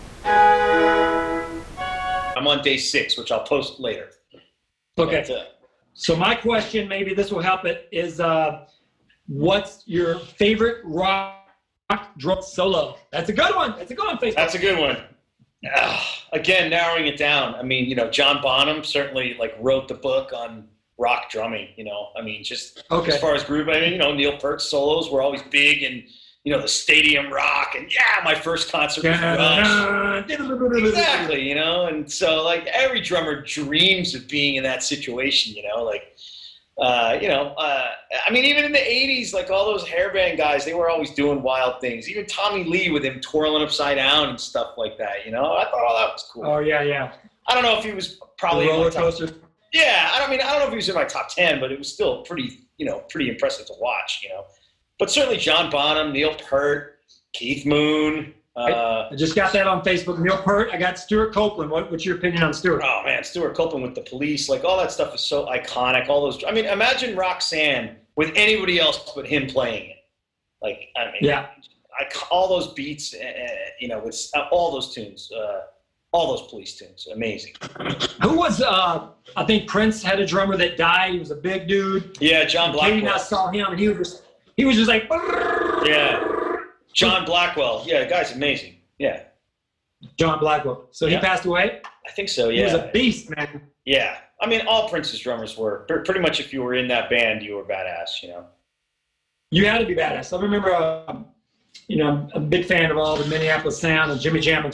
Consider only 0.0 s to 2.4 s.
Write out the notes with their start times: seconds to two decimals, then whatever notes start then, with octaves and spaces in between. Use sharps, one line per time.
0.25 G#3 B4 G#5
0.72 E4
1.78 C#5 F#5